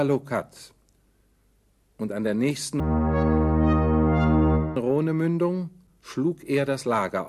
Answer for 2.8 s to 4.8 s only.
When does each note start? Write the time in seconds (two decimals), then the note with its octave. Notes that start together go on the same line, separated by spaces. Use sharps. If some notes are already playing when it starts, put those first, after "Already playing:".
Already playing: D#2 D#3
3.06 C#5
3.57 D#5
4.08 F5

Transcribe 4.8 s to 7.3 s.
Rhonemündung schlug er das Lager